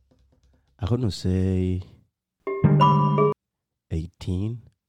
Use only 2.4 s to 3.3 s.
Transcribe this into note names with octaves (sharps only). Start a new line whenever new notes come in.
G4
D3 G3 G#3
C5 B5 D6
G#4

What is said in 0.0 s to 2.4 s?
I'm gonna say